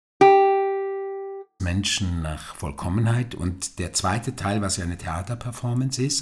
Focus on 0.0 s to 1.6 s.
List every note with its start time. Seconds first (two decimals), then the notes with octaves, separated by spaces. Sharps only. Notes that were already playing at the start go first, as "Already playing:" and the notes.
0.21 G4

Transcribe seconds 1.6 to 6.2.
Menschen nach Vollkommenheit. Und der zweite Teil, was ja eine Theaterperformance ist,